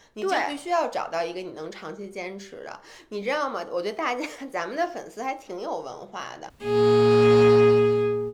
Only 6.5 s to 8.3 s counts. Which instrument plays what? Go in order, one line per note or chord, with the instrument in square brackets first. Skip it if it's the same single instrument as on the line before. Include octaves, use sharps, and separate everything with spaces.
[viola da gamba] A#2 G#4